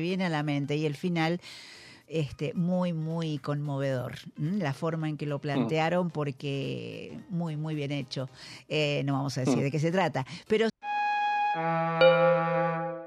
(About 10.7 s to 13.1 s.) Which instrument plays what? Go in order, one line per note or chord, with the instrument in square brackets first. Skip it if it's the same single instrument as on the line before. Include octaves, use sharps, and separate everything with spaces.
[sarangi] G#5
E3
[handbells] C5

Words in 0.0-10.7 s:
viene a la mente y el final este, muy, muy conmovedor. ¿m? La forma en que lo plantearon, porque muy, muy bien hecho. Eh, no vamos a decir Mm. de qué se trata, pero